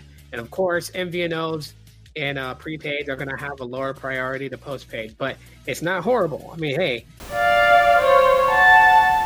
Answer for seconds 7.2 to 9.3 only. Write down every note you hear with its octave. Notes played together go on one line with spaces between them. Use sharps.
D5 F5
C5 C#5
F#5 A5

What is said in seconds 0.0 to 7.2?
And of course, MVNOs and uh, prepaids are going to have a lower priority to postpaid, but it's not horrible. I mean, hey,